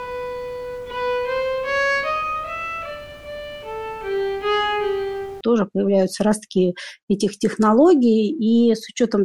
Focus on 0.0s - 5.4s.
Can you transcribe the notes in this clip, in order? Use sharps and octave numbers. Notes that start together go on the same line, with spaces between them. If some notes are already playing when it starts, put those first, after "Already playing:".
Already playing: B4
B4
C5
C#5
D#5
E5
D5
D5
A4
G4
G#4
G4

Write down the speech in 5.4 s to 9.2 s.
тоже появляются ростки этих технологий, и с учетом